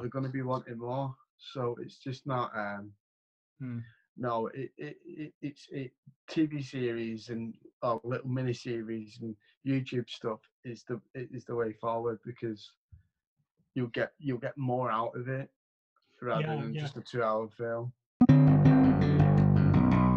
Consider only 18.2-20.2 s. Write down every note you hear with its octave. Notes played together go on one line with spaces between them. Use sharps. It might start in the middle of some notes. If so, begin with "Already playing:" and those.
B3
D3 C4
G1
G1 C4
F#2
D3
G1
G1
F#2
B1
B1